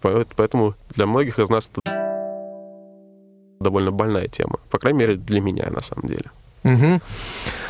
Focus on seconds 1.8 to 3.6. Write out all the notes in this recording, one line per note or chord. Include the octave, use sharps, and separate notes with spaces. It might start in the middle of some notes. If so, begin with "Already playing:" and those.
G3 E4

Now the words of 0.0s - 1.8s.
Поэ- Поэтому для многих из нас это